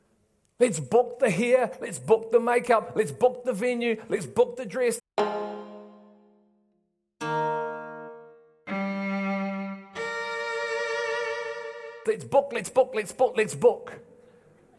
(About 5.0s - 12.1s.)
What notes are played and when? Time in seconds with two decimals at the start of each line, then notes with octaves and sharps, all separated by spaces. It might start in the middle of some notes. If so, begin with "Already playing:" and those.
5.18 F3 G#3
7.21 D#3 A#3
8.67 G3
9.96 A#4 D5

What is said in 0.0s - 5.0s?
Let's book the hair. Let's book the makeup. Let's book the venue. Let's book the dress.